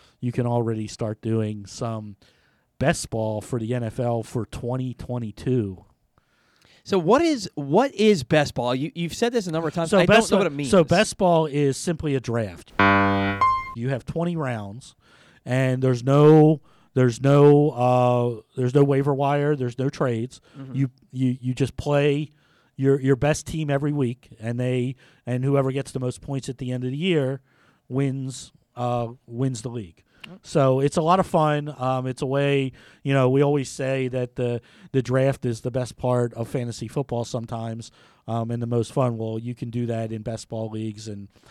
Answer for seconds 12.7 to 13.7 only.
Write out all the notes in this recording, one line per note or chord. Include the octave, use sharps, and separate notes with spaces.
G2
C6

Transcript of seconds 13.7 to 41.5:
You have 20 rounds, and there's no there's no uh, there's no waiver wire. There's no trades. Mhm. You you you just play your your best team every week, and they and whoever gets the most points at the end of the year wins uh, wins the league. So it's a lot of fun. Um, it's a way, you know, we always say that the the draft is the best part of fantasy football sometimes, um, and the most fun. Well, you can do that in best ball leagues, and